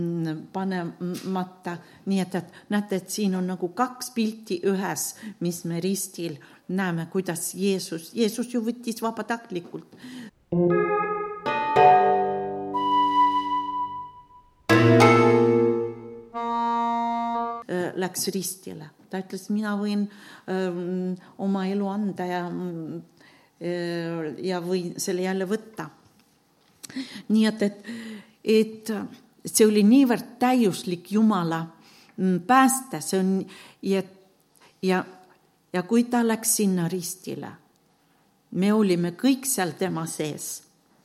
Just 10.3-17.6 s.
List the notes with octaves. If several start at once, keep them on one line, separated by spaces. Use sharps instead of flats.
F3
G#4
D4 D#5
G2 D3 D#5
B5
A#2 B3 E4
G#4 A4
A#3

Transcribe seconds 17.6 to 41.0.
läks ristile, ta ütles, mina võin öö, oma elu anda ja, ja võin selle jälle võtta. nii et, et, et see oli niivõrd täiuslik Jumala mm, pääste, see on ja, ja, ja kui ta läks sinna ristile, me olime kõik seal tema sees,